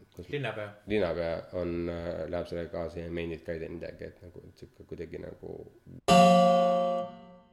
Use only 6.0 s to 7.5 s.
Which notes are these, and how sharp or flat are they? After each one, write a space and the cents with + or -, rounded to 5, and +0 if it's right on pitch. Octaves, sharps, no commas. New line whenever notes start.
F#3 -45 A#3 -10 G4 +0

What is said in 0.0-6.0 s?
linnapea. linnapea on, läheb sellega kaasa ja meenid ka ei tee midagi, et nagu sihuke kuidagi nagu